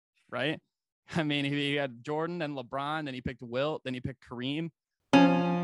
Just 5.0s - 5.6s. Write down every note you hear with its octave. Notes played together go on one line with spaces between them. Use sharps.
F3 C#4